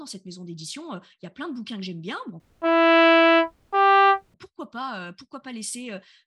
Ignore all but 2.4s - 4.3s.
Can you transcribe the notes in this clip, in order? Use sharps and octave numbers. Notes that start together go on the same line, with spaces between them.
E4
G4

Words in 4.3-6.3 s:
pourquoi pas, pourquoi pas laisser,